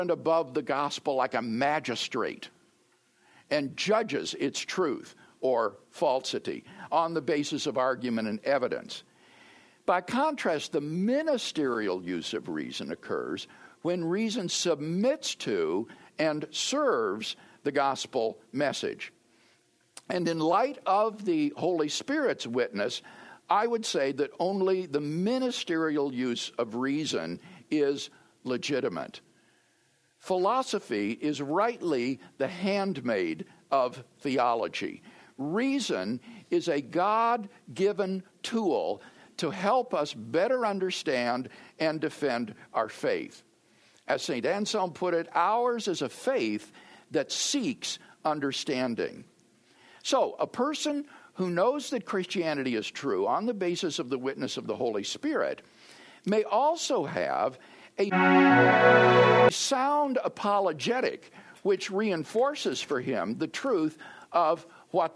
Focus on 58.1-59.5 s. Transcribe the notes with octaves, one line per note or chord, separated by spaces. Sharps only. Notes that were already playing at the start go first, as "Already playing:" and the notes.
Already playing: F#3 C#4 F#4
B2 F#3 A3 F#4 B4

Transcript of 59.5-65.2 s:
sound apologetic which reinforces for him the truth of what